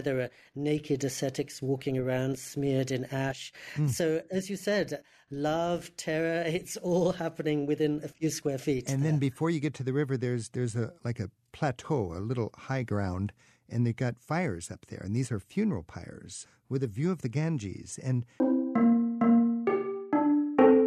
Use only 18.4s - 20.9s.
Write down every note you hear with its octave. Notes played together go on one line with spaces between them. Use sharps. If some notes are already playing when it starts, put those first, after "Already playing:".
Already playing: C4 E4 C5
A#3
A#3
G4
D4
C4 A4 C5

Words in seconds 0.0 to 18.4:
There are naked ascetics walking around smeared in ash. Mm. So, as you said, love, terror, it's all happening within a few square feet. And there. then before you get to the river, there's, there's a, like a plateau, a little high ground, and they've got fires up there, and these are funeral pyres with a view of the Ganges, and